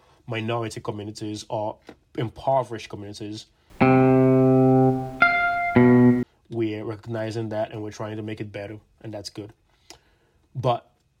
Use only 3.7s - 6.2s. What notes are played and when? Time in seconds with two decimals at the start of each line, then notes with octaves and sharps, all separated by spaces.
3.82 C3
5.22 F5
5.76 B2